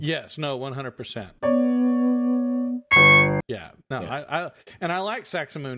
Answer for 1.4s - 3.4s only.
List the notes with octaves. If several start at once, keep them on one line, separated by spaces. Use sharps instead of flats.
B3 C#5 D5
G1 C#6 C7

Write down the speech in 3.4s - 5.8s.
Yeah, no, yeah. I, I and I like Saxon Moon.